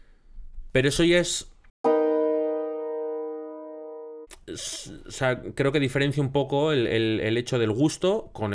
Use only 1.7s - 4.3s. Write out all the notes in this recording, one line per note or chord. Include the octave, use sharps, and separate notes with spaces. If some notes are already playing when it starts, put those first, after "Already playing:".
D#4 A#4 B4 G5